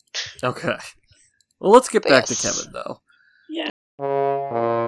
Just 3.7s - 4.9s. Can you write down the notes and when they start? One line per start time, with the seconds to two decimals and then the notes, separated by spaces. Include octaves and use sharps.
4.00 C#3
4.51 A#2